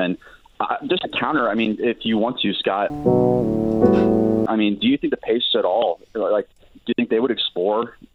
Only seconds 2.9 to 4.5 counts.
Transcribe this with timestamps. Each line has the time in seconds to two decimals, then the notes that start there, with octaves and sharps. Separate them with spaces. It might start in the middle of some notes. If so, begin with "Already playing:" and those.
Already playing: D3
3.05 B2 D3 F#3 B3
3.43 A2
3.81 G3 B3 F#4